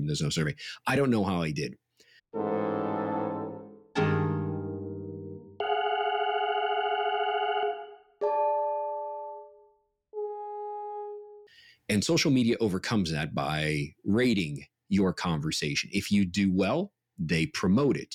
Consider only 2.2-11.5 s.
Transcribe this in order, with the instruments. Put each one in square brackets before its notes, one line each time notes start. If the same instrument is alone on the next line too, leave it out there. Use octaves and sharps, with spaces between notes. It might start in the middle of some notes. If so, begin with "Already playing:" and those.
[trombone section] A1 G#2 A4
[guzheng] G2 D#3 G#3 A#3 G#4 A5
[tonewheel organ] G#4 F5 F#5
[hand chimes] G#4 D5 A5
[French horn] G#4